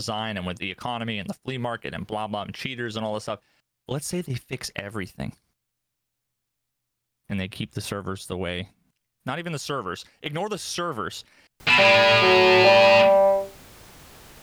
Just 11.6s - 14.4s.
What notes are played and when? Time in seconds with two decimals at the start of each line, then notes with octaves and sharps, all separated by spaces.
11.68 B2
11.78 A2 G3
12.21 F#3
12.64 G3